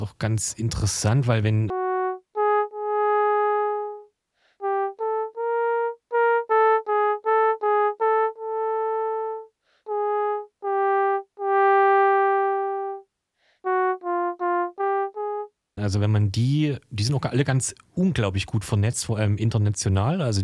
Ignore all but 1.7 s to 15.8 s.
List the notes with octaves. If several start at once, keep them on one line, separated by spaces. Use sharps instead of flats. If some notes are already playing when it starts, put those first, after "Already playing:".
Already playing: F#4
G#4
G#4
G4
A4
A#4
A#4
A4
G#4
A4
G#4
A4
A4
G#4
G4
G4
F#4
F4
F4
G4
G#4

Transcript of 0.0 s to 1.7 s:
ist auch ganz interessant, weil wenn,